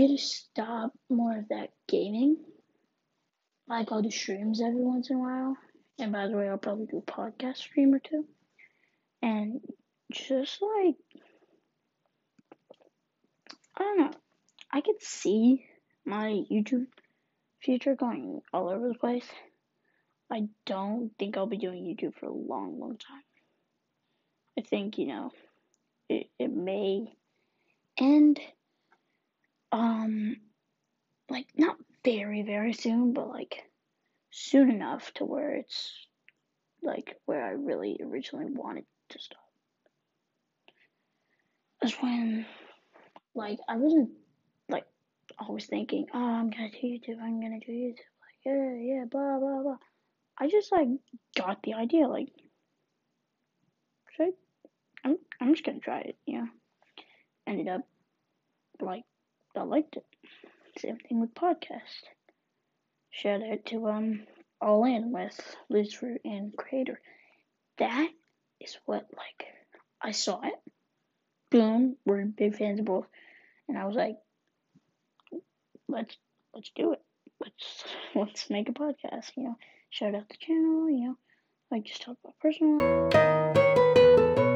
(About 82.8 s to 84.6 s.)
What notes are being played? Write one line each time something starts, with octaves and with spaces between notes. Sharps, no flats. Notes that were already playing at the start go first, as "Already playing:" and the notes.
Already playing: E2 C#5
D#3 D#5
D#3 C#5
B4
E2 B4
A4
B2 C#5